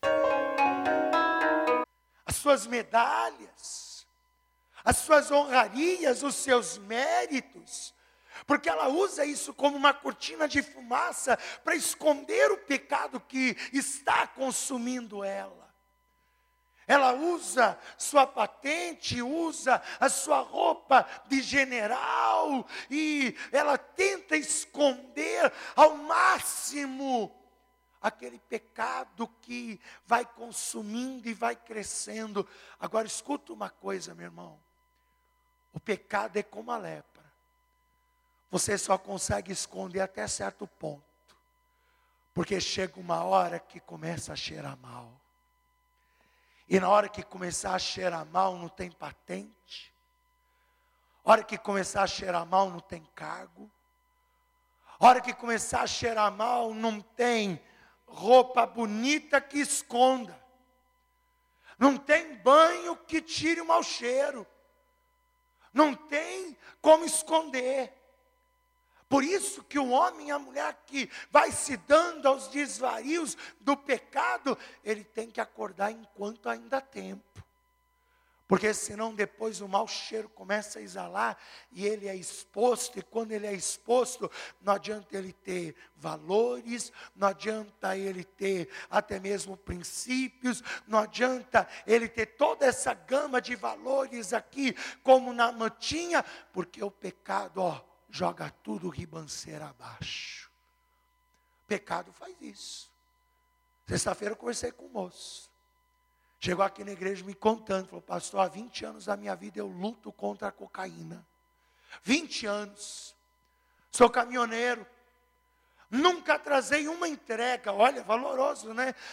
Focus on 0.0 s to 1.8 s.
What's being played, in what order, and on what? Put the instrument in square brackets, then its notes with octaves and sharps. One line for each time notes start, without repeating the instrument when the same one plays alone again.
[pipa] D#3 [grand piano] C#5
[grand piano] C5
[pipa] C#4
C#4
[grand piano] F#4
[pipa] D#3 [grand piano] F#4
[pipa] E4
D#3
B3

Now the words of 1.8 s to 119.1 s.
as suas medalhas, as suas honrarias, os seus méritos, porque ela usa isso como uma cortina de fumaça para esconder o pecado que está consumindo ela. Ela usa sua patente, usa a sua roupa de general e ela tenta esconder ao máximo aquele pecado que vai consumindo e vai crescendo. Agora escuta uma coisa, meu irmão. O pecado é como a lepra. Você só consegue esconder até certo ponto. Porque chega uma hora que começa a cheirar mal. E na hora que começar a cheirar mal, não tem patente. Hora que começar a cheirar mal, não tem cargo. Hora que começar a cheirar mal, não tem roupa bonita que esconda. Não tem banho que tire o mau cheiro. Não tem como esconder. Por isso que o homem e a mulher que vai se dando aos desvarios do pecado, ele tem que acordar enquanto ainda há tempo. Porque senão depois o mau cheiro começa a exalar e ele é exposto, e quando ele é exposto, não adianta ele ter valores, não adianta ele ter até mesmo princípios, não adianta ele ter toda essa gama de valores aqui, como na mantinha, porque o pecado, ó, joga tudo ribanceira abaixo. Pecado faz isso. Sexta-feira eu conversei com o moço. Chegou aqui na igreja me contando, falou, pastor, há 20 anos da minha vida eu luto contra a cocaína. 20 anos. Sou caminhoneiro. Nunca atrasei uma entrega, olha, valoroso, né?